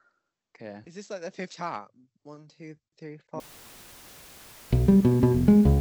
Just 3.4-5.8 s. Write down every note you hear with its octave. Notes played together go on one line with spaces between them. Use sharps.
B1
G3
B2
B2
F1
G#3
C#2